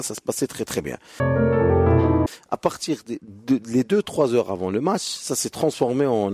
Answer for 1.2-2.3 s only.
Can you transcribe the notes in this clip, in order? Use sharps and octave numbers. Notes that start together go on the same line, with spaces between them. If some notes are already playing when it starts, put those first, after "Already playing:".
Already playing: F2 C3 A3 C#5 D5
A3 A#4
A4
F2
G4
B2 E4
D#4